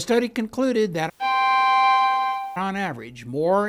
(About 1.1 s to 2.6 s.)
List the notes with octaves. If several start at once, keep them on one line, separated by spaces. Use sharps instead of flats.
G5 C6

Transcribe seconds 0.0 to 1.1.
study concluded that